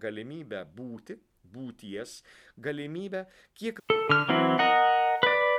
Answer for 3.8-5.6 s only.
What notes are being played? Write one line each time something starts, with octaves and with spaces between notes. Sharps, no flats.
A4
D3 F6
E3 F#3 C4 E4
A#4 D#5 F#5
B4 D5